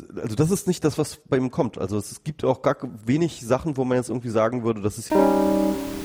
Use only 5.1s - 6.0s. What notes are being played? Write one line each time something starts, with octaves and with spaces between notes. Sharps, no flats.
G3 C#4 D#4